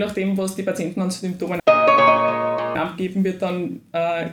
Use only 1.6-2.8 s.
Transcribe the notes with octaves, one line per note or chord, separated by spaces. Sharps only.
A#2 D#5
C#5
A#2 C#5
D#5
G#3
A#2